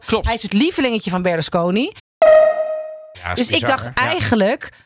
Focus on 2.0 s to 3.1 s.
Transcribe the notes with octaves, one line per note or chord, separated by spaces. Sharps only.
D#5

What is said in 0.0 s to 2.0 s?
klopt. Hij is het lievelingetje van Berlusconi.